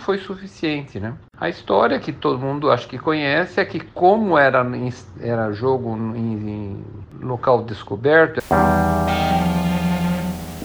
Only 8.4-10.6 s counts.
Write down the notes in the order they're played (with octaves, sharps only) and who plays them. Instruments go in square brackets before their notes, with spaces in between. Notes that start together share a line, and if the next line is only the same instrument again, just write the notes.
[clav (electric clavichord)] E2 D#3 G3
[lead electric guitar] D#5 G5
F3